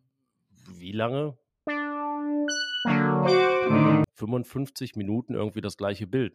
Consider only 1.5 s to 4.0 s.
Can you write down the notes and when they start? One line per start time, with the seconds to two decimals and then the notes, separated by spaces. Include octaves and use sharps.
1.67 D4
2.48 F#6
2.85 D3 F#3 A#3
3.25 F#4 C5 D6
3.68 A2 D3 D#3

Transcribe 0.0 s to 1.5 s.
wie lange?